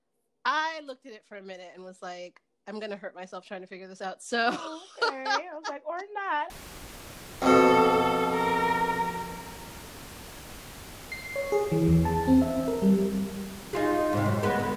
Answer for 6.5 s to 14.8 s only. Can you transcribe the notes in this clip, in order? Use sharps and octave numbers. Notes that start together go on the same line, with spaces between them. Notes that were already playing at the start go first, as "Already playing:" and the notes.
F2 B2 A4
A#4
C7
C#5
G#4
E3
E2
A5
C4
E5
A#4
G3
D#4 F4 G#4
G#2 C3
F#2
G#3 B3 B4
D3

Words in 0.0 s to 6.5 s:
i looked at it for a minute and was like i'm gonna hurt myself trying to figure this out so okay. I was like, or not.